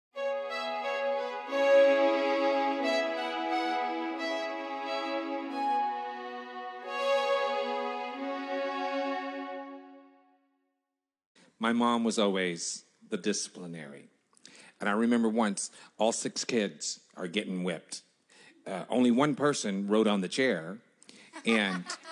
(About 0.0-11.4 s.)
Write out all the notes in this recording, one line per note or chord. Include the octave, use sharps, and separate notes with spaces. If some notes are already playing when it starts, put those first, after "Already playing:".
B3 G#4 C#5
E5
C#5
B4
C#4 E4 G#4 C#5
B3 E4 G#4 E5
F#5
F#5
C#4 E4 G#4 E5
E5
B3 F#4 G#5
B3 G#4 C#5
C#4 F#4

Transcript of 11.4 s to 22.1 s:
My mom was always the disciplinary, and I remember once all six kids are getting whipped. Uh, only one person rode on the chair, and